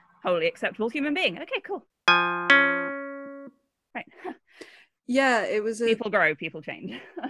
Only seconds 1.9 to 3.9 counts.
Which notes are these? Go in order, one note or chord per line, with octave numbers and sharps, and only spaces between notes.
F3 G#5
C#4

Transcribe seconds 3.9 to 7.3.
Right. yeah, it was a people grow, people change.